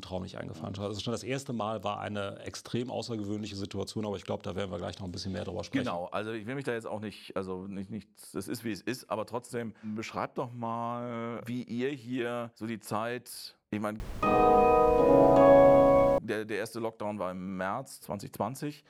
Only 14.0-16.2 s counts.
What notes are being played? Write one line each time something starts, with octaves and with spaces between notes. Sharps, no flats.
D#3 G#3 B3 D#5
C#3 E3 B3
C#5